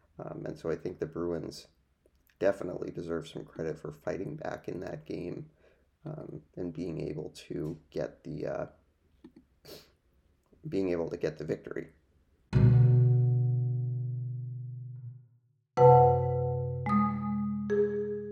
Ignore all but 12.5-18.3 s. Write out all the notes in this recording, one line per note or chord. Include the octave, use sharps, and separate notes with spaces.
B2 D3
F#2 C3 B4 F#5 A5
G#3 D#6
G#4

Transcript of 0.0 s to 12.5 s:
Um, and so I think the Bruins definitely deserve some credit for fighting back in that game um, and being able to get the uh, being able to get the victory.